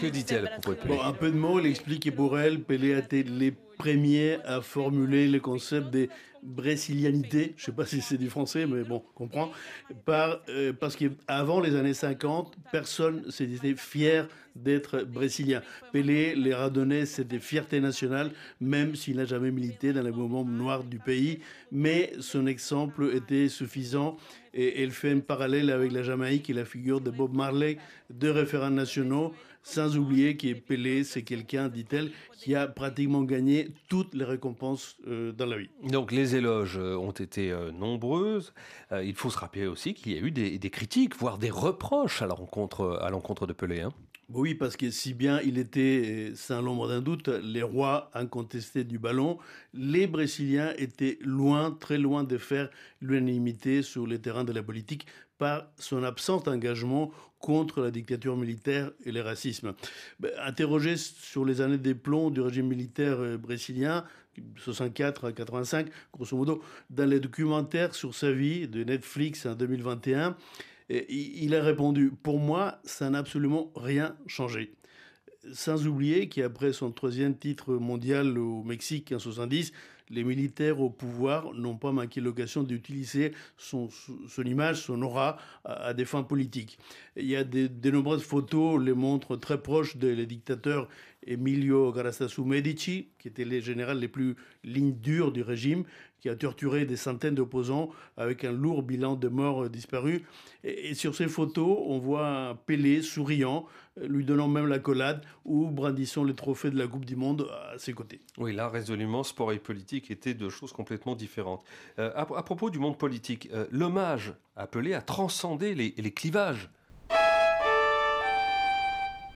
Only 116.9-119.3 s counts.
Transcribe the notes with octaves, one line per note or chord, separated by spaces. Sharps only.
E5 G#5
A4 D5
G5